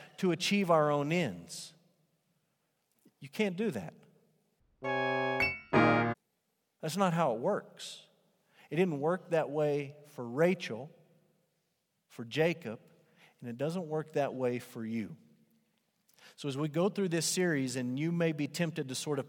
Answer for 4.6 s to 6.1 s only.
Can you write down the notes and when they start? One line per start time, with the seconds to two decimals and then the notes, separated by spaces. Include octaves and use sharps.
4.83 C3 C#5 G#5
5.40 C#7 E7
5.73 G#1 A#2 D#4 G#4 A#4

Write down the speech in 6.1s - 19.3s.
That's not how it works. It didn't work that way for Rachel, for Jacob, and it doesn't work that way for you. So, as we go through this series, and you may be tempted to sort of